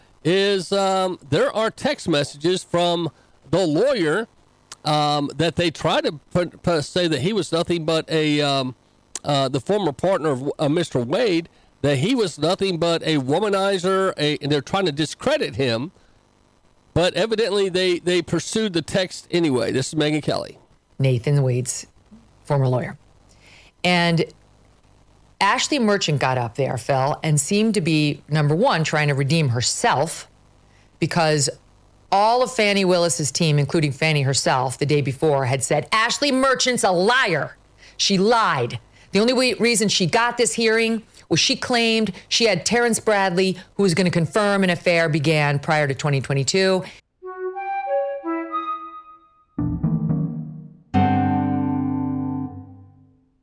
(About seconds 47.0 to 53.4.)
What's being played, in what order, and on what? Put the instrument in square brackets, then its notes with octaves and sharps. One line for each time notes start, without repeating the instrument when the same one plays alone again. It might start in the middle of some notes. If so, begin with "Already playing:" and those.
[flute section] F#4
G5
C#5
E4
D#6
[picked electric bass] E1 A#1 E2 D4
D#3 E3 A3 A#3
D#3 F#3 A#3 C#4
[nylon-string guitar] G2 D3 B3 C4 A4 F#5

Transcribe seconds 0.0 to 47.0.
is um, there are text messages from the lawyer um, that they tried to put, put, say that he was nothing but a um, uh, the former partner of uh, Mr. Wade, that he was nothing but a womanizer, a, and they're trying to discredit him. But evidently, they they pursued the text anyway. This is Megyn Kelly, Nathan Wade's former lawyer, and Ashley Merchant got up there, Phil, and seemed to be number one trying to redeem herself because all of Fani Willis's team, including Fani herself, the day before had said Ashley Merchant's a liar. She lied. The only way, reason she got this hearing was she claimed she had Terrence Bradley, who was going to confirm an affair began prior to 2022.